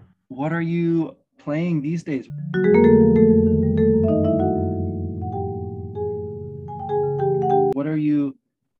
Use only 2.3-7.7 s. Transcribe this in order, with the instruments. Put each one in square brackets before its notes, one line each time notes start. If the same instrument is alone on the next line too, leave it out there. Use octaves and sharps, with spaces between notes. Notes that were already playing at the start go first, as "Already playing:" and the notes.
Already playing: [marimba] D3
F3
F#3 A#3 F#4
G#3 G#4
F2 A#3 A#4
D3 A3 A4
F3
A3 A#3 A4
F2
D#3
G3
A3 A#3 A4
F#2
E5
D#3 D#4 D#5
G3 E4 E5
A#3 F#4 F#5
F#2
F3
A#3
A2
A2 F#5
F3 G4 G5
A#3
A2
A2
E3 G#4 G#5
A3
C#3
C#3
E3
A3 G#5
G5
C#3 G#4 G#5
C#3
E3 G4 G5
A3
F#5
D4 G4 G5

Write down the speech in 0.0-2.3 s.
what are you playing these days?